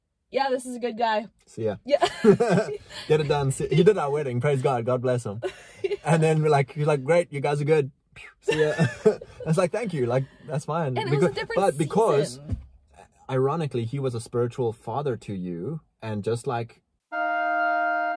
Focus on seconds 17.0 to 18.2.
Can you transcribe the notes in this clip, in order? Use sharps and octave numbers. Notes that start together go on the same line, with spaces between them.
D#4 F5